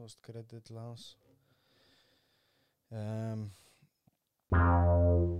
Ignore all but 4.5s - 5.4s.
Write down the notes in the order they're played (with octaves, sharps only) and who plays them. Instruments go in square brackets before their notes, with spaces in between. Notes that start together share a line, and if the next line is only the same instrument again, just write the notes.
[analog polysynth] F2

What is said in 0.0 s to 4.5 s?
kredið til hans. Um,